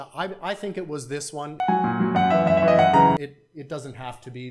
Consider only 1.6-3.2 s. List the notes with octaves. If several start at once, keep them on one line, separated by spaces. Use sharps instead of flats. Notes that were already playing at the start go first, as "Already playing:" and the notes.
Already playing: F#5
F#3 G#5
A#2
F#3
F#2 F#5
E3 E5
F#2 E5
E5
E3
D#5
F#2 F#5
C#3 E3 A#5